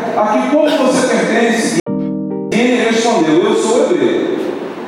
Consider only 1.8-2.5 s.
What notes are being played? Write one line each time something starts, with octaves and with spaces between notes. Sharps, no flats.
D#3 G3 C4 D#4 A#4 D5
G4 A#4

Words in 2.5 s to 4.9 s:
E ele respondeu: Eu sou hebreu,